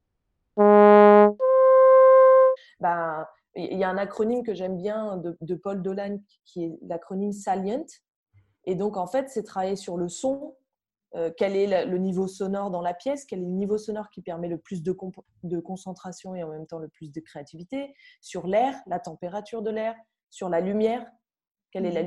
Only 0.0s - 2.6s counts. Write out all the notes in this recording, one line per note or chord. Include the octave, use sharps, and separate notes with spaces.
G#3
C5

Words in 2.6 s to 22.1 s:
Bah, il y a un acronyme que j'aime bien de, de, Paul Dolan qui est l'acronyme Salient. Et donc, en fait, c'est travailler sur le son, euh, quel est le niveau sonore dans la pièce, quel est le niveau sonore qui permet le plus de, concentration et en même temps le plus de créativité, sur l'air, la température de l'air, sur la lumière, quelle est la mmh.